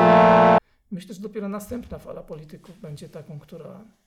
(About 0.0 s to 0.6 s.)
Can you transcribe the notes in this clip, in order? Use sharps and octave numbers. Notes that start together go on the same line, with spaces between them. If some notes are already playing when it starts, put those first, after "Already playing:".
Already playing: A#2 F3 A3